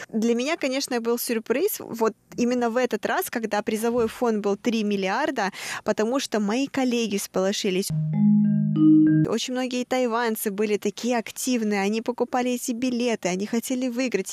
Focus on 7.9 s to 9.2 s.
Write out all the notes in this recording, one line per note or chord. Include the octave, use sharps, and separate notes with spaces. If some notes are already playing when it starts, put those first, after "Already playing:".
Already playing: D#3
G#3
D#3
D#4
D#3